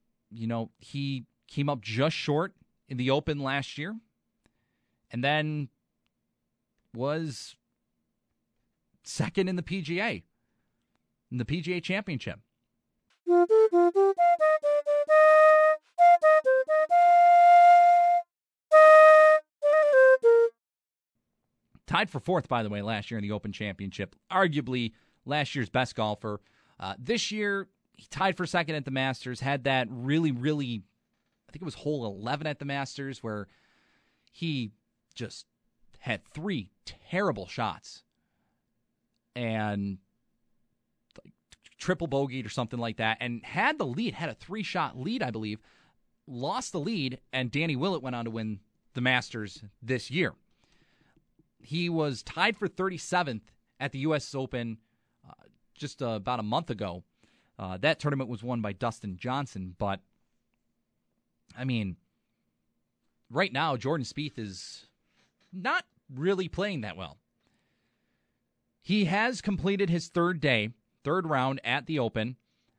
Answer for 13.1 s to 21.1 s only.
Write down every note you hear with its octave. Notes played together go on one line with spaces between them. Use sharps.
F4
A4
F4
G4
F5
D#5
D5
D5
D#5
F5
D#5
C5
D#5
F5
D#5
D5
D#5
D5
C5
A#4